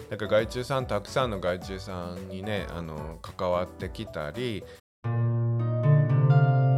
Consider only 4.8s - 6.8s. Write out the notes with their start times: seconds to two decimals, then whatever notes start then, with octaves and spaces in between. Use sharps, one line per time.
5.04 A#2
5.59 D#4
5.83 D3
6.09 C3
6.30 F5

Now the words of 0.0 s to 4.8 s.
だから外注さんたくさんの害虫さんにねあの関わってきたり